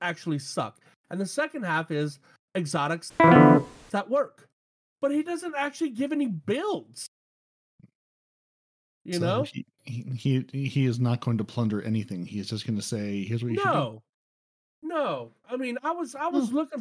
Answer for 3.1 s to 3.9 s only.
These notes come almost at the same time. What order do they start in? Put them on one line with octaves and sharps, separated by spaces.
E4 E3 F3 B3 D3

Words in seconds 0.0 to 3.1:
actually suck. And the second half is exotics